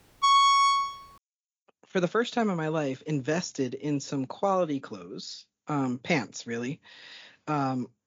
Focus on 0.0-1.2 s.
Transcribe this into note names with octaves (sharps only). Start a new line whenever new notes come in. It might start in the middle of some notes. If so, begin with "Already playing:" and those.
C#6